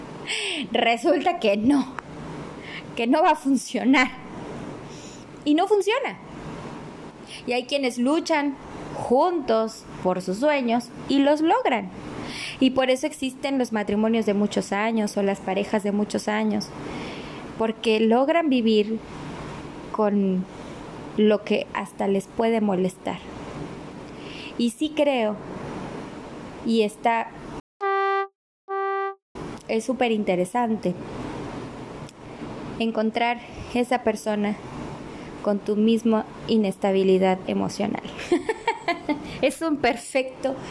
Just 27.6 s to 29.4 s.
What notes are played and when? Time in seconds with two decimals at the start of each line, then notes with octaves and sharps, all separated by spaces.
27.83 G4
28.70 G4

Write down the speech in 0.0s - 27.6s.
resulta que no, que no va a funcionar. Y no funciona. Y hay quienes luchan juntos por sus sueños y los logran. Y por eso existen los matrimonios de muchos años o las parejas de muchos años, porque logran vivir con lo que hasta les puede molestar. Y sí creo, y está,